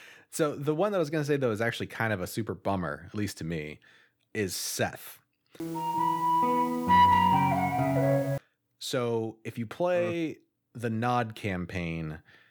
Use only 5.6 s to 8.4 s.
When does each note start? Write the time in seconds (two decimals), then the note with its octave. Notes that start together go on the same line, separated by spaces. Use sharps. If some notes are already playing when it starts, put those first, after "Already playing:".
Already playing: E3
5.74 A#5
5.97 E3 B5
6.43 B3
6.87 F#2 B5
7.10 A#5
7.32 C#3 G5
7.51 E5
7.55 F#5
7.78 C#3 E5
7.96 B4
8.01 C#5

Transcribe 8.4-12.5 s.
So if you play the Nod campaign